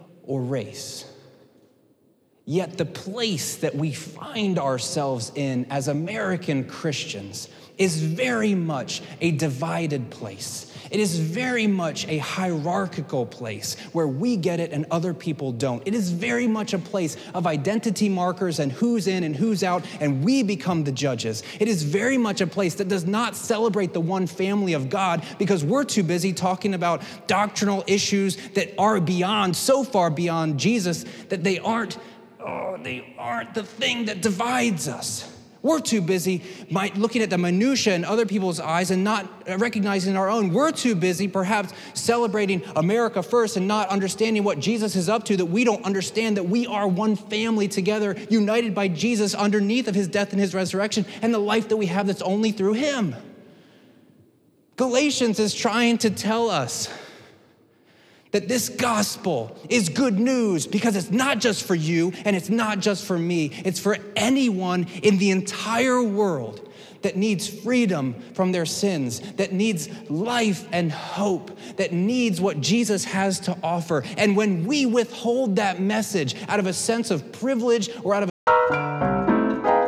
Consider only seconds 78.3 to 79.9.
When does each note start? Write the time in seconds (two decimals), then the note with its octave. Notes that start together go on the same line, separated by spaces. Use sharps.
78.47 B4 D#5 A#5 C#6 E6 F6
78.70 D3 F6 D7
79.01 C2 C#5
79.27 A3 C4 D#4 E4
79.64 G#4 B4 D#5 F5 G5 A#5